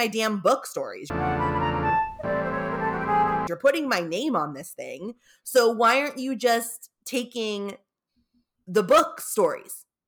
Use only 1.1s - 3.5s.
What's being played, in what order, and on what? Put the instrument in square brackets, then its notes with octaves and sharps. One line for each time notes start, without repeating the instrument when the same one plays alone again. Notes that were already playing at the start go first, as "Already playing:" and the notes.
Already playing: [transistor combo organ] E2 C#3 F3 A3 D4
[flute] F#5
B5
B5
A#5
A#5
A5
D#5
[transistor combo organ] A2 E3 G3 C4 [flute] D5
[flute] C5
C#5
A#4
A4
F#4
G4
G#4
G#4